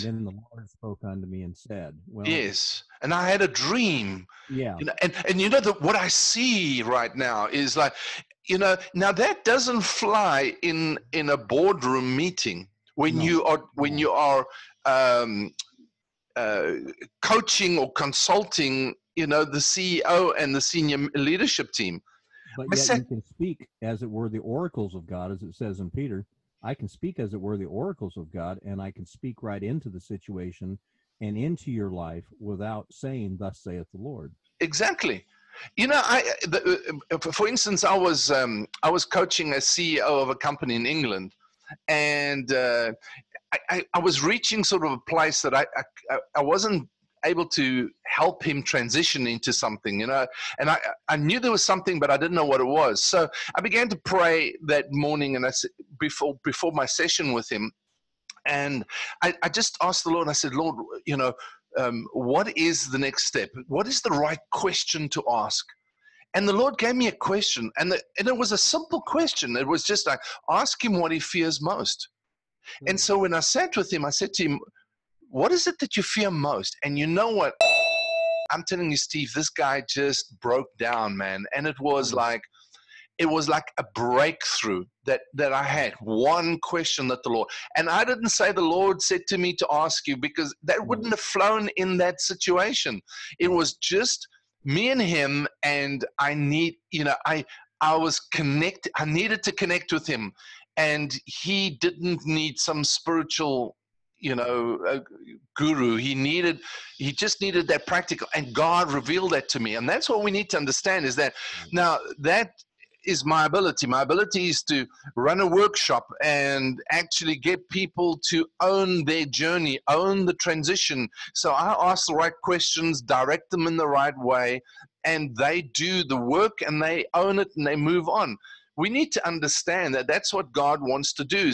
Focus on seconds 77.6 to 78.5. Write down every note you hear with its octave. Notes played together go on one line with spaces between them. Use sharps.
E5